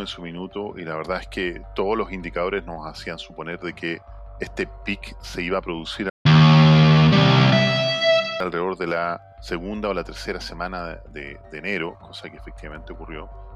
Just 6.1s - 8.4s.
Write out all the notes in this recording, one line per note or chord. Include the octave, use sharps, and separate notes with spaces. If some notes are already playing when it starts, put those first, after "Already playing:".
D#2
C3 G3
E5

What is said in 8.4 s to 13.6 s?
alrededor de la segunda o la tercera semana de, de enero, cosa que efectivamente ocurrió